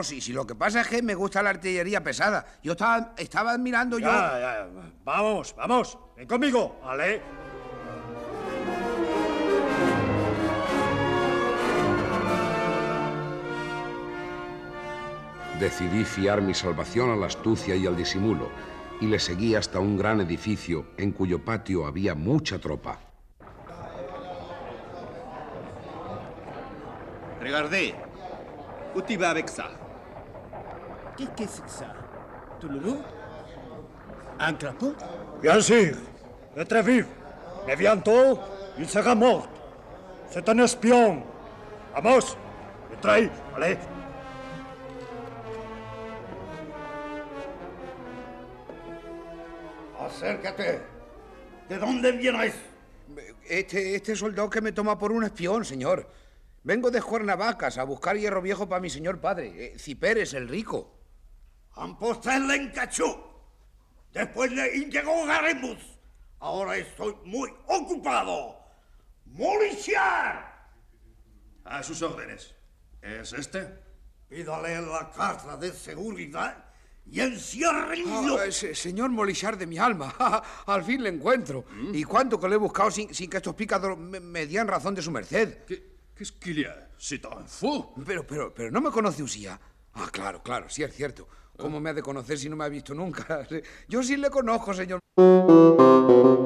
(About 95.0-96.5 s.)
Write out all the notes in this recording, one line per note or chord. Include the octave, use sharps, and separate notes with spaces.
F#3
E3
C3
B2
C3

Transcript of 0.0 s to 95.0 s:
Si, si lo que pasa es que me gusta la artillería pesada. Yo estaba, estaba admirando yo... Ya, ya. Vamos, vamos. Ven conmigo, ¿vale? Decidí fiar mi salvación a la astucia y al disimulo, y le seguí hasta un gran edificio en cuyo patio había mucha tropa. Regardez. Où tu vas avec ça Qu'est-ce que c'est que ça Touloulou Un crapaud Bien sûr. est très vif. Mais bientôt, il sera mort. C'est un espion. Vamos, le trae, allez. Acércate. ¿De dónde vienes? Este, este soldado que me toma por un espión, señor. Vengo de Cuernavacas a buscar hierro viejo para mi señor padre, eh, Ciperes el rico. Ampostel en Cachú. Después le llegó Garemus. Ahora estoy muy ocupado. ¡Moliciar! A sus órdenes. ¿Es este? Pídale la carta de seguridad y enciérrenlo. Ah, se- señor Molichar de mi alma, al fin le encuentro. ¿Y cuánto que lo he buscado sin, sin que estos pícaros me, me dieran razón de su merced? Qu'est-ce qu'il y a C'est un fou. Pero, pero, pero no me conoce Usía. Ah, claro, claro, sí es cierto. ¿Cómo me ha de conocer si no me ha visto nunca? Yo sí le conozco, señor